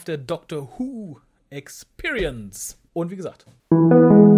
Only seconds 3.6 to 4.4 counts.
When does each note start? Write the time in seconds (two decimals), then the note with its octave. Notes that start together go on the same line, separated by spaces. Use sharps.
3.71 E3
3.91 B3
4.10 G#3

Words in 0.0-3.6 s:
der Doctor Who Experience. Und wie gesagt,